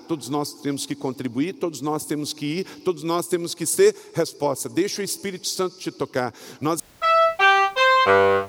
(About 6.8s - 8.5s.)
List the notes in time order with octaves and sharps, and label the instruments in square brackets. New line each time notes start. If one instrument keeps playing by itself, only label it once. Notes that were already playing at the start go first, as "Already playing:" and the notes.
[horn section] E5
G4
C5
G2